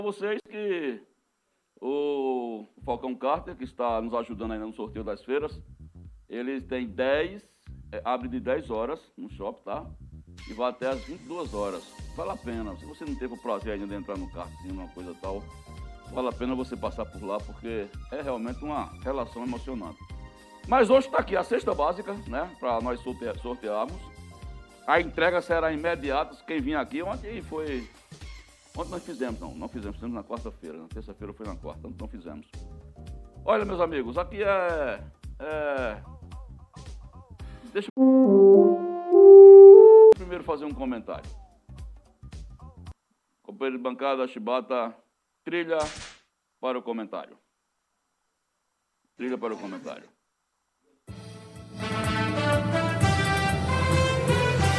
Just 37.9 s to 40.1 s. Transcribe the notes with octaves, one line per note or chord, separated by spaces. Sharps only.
C4
G3
F4
G4
A4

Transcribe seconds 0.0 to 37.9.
vocês que o Falcão Carter, que está nos ajudando ainda no sorteio das feiras, ele tem 10, é, abre de 10 horas no shopping, tá? E vai até as 22 horas. Vale a pena. Se você não teve o prazer ainda de entrar no karting, uma coisa tal, vale a pena você passar por lá, porque é realmente uma relação emocionante. Mas hoje está aqui a cesta básica, né? Para nós sortearmos. A entrega será imediata. Quem vinha aqui ontem foi. Ontem nós fizemos, não, não fizemos, fizemos na quarta-feira. Na terça-feira foi na quarta, então fizemos. Olha, meus amigos, aqui é, é. Deixa